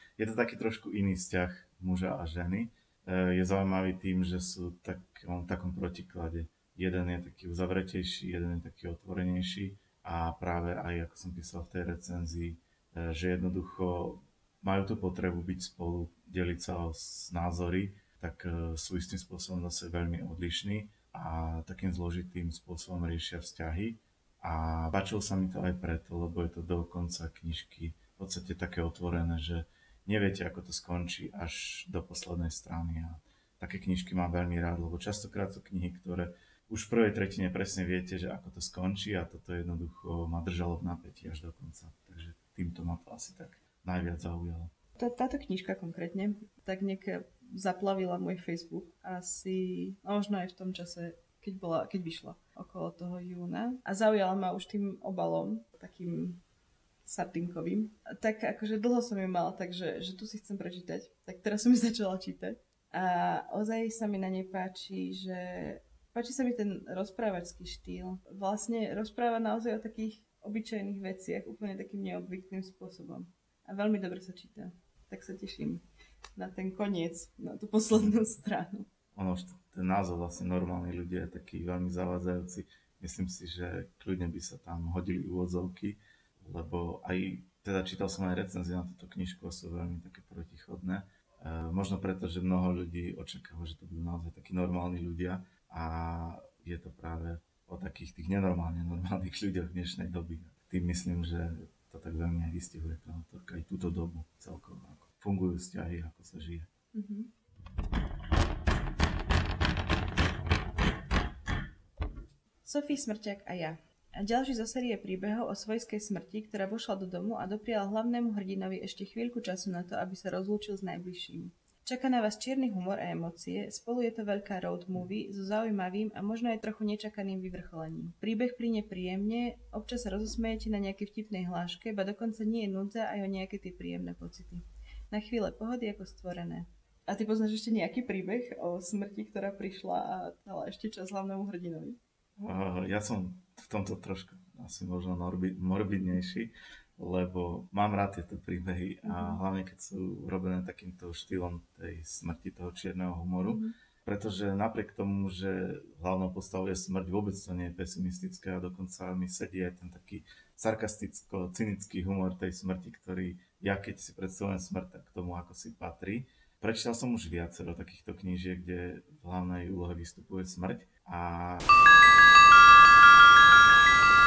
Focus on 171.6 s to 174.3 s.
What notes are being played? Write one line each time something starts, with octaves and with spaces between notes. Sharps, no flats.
D6
G#6
B6
G#6
D6
F6
D6
D6
F6
F6
G#6
F6
G#6
B6
D6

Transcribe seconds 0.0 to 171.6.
je to taký trošku iný vzťah muža a ženy. E, je zaujímavý tým, že sú tak, v takom protiklade. Jeden je taký uzavretejší, jeden je taký otvorenejší a práve aj, ako som písal v tej recenzii, že jednoducho majú tú potrebu byť spolu, deliť sa o názory, tak e, sú istým spôsobom zase veľmi odlišní a takým zložitým spôsobom riešia vzťahy. A páčilo sa mi to aj preto, lebo je to do konca knižky v podstate také otvorené, že neviete, ako to skončí až do poslednej strany. A také knižky mám veľmi rád, lebo častokrát sú knihy, ktoré už v prvej tretine presne viete, že ako to skončí a toto jednoducho ma držalo v napätí až do konca. Takže týmto ma to asi tak najviac zaujalo. Tá, táto knižka konkrétne tak nejak zaplavila môj Facebook asi, no možno aj v tom čase, keď, bola, keď vyšla okolo toho júna a zaujala ma už tým obalom, takým sardinkovým. Tak akože dlho som ju mala, takže že tu si chcem prečítať. Tak teraz som ju začala čítať. A ozaj sa mi na nej páči, že páči sa mi ten rozprávačský štýl. Vlastne rozpráva naozaj o takých obyčajných veciach úplne takým neobvyklým spôsobom. A veľmi dobre sa číta. Tak sa teším na ten koniec, na tú poslednú stranu. Ono ten názov vlastne normálni ľudia je taký veľmi zavádzajúci. Myslím si, že kľudne by sa tam hodili úvodzovky, lebo aj, teda čítal som aj recenzie na túto knižku a sú veľmi také protichodné. E, možno preto, že mnoho ľudí očakáva, že to budú naozaj takí normálni ľudia a je to práve o takých tých nenormálne normálnych ľuďoch dnešnej doby. Tým myslím, že to tak veľmi aj vystihuje tá autorka aj túto dobu celkovo. Ako fungujú vzťahy, ako sa žije. Mm-hmm. Sofie Smrťák a ja. Ďalší zo série príbehov o svojskej smrti, ktorá vošla do domu a dopriala hlavnému hrdinovi ešte chvíľku času na to, aby sa rozlúčil s najbližším. Čaká na vás čierny humor a emócie, spolu je to veľká road movie so zaujímavým a možno aj trochu nečakaným vyvrcholením. Príbeh plyne príjemne, občas sa rozosmejete na nejakej vtipnej hláške, ba dokonca nie je núdza aj o nejaké tie príjemné pocity na chvíle pohody ako stvorené. A ty poznáš ešte nejaký príbeh o smrti, ktorá prišla a dala ešte čas hlavnému hrdinovi? Uh, ja som v tomto trošku asi možno morbidnejší, lebo mám rád tieto príbehy a uh-huh. hlavne keď sú robené takýmto štýlom tej smrti toho čierneho humoru. Uh-huh pretože napriek tomu, že hlavnou postavou je smrť, vôbec to nie je pesimistické a dokonca mi sedí aj ten taký sarkasticko-cynický humor tej smrti, ktorý ja keď si predstavujem smrť, tak k tomu ako si patrí. Prečítal som už viacero takýchto knížiek, kde v hlavnej úlohe vystupuje smrť a